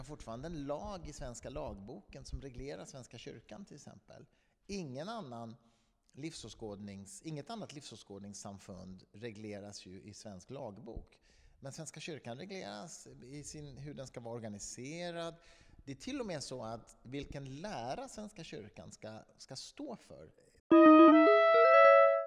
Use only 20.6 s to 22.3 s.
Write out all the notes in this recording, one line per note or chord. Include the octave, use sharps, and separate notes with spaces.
E4 D#5
D#4
E4
D4
D#4 E5
G#4
A#4
C5
C#5
C#5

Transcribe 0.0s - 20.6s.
fortfarande en lag i Svenska lagboken som reglerar Svenska kyrkan till exempel. Ingen annan livsåskådnings, inget annat livsåskådningssamfund regleras ju i svensk lagbok. Men Svenska kyrkan regleras i sin, hur den ska vara organiserad. Det är till och med så att vilken lära Svenska kyrkan ska, ska stå för